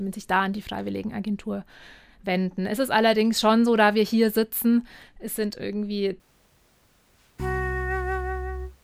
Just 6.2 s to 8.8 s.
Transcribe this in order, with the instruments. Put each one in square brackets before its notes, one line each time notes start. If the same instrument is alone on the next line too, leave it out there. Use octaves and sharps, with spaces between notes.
[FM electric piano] C2 [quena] F#4